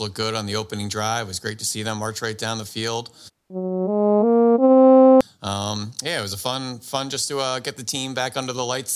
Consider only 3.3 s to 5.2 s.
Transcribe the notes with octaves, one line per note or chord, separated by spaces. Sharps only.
F#3
G#3
A#3
C4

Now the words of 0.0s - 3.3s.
looked good on the opening drive. It was great to see them march right down the field